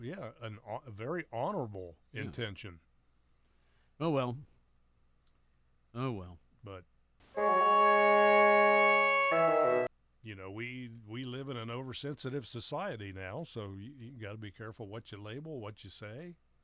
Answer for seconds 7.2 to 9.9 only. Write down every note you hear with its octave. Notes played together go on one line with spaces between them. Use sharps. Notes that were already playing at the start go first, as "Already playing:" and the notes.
G#3 C#5
F#3
G#3
E3 E5
D#3
B2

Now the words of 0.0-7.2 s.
yeah, an, a very honorable Yeah. intention. Oh well. Oh well. But